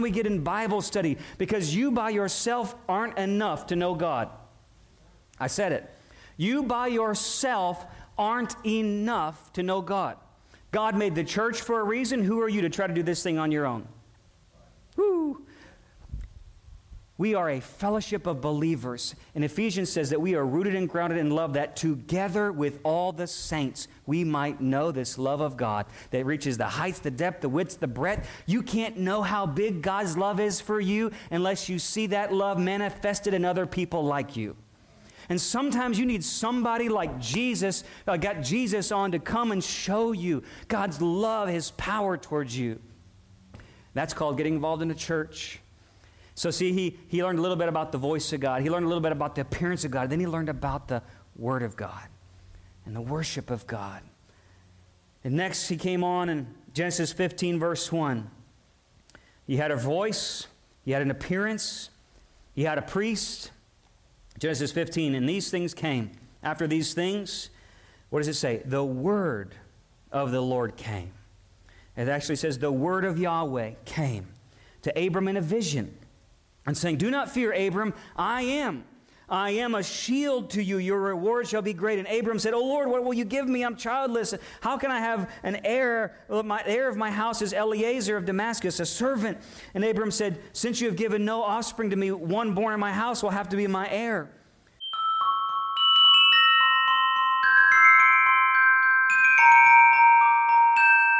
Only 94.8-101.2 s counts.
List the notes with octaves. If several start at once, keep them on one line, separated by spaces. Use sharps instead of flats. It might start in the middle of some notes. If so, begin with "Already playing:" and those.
Already playing: G7
E6
C#6
C#6
E6 F#7
F#7
C#6
E7
E6 A#6
C6
C6
C6
G6 G#6
G#6
E6 C7
C#7
C6 D7
C6
G6
G6
G6 D#7
D7
A#5 C#7
D7
A#5 D7
A#5
D6
A#5
G6 E7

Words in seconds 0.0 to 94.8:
we get in Bible study, because you by yourself aren't enough to know God. I said it. You by yourself aren't enough to know God. God made the church for a reason. Who are you to try to do this thing on your own? Woo! We are a fellowship of believers. And Ephesians says that we are rooted and grounded in love, that together with all the saints we might know this love of God that reaches the heights, the depth, the width, the breadth. You can't know how big God's love is for you unless you see that love manifested in other people like you. And sometimes you need somebody like Jesus, uh, got Jesus on to come and show you God's love, His power towards you. That's called getting involved in a church. So, see, he, he learned a little bit about the voice of God. He learned a little bit about the appearance of God. Then he learned about the Word of God and the worship of God. And next, he came on in Genesis 15, verse 1. He had a voice, he had an appearance, he had a priest, Genesis 15, and these things came. After these things, what does it say? The word of the Lord came. It actually says, the word of Yahweh came to Abram in a vision and saying, Do not fear, Abram, I am. I am a shield to you. Your reward shall be great. And Abram said, Oh Lord, what will you give me? I'm childless. How can I have an heir? My heir of my house is Eliezer of Damascus, a servant. And Abram said, Since you have given no offspring to me, one born in my house will have to be my heir. And